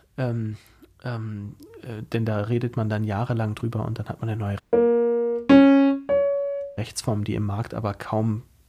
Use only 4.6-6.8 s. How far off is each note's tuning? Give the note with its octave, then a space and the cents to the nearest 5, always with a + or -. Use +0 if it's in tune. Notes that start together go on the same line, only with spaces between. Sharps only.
A#3 +20
C#4 -10
C#5 +25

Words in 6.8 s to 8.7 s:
Rechtsform, die im Markt aber kaum